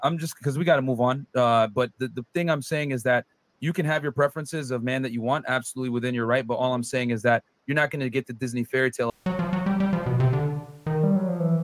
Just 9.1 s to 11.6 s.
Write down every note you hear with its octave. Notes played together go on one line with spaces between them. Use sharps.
F#3
F3
F#3
G3
G3
F3
B2
C3
D3
D#3
G3
F#3
F3
E3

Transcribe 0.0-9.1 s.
I'm just because we got to move on. Uh, but the, the thing I'm saying is that you can have your preferences of man that you want, absolutely within your right. But all I'm saying is that you're not going to get the Disney fairy tale